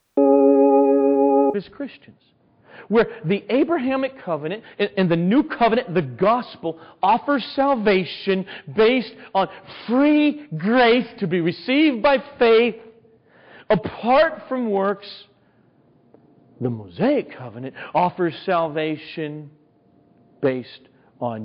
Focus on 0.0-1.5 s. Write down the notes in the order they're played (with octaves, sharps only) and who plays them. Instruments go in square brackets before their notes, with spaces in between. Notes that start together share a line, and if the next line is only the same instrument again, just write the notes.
[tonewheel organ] C#4 G#4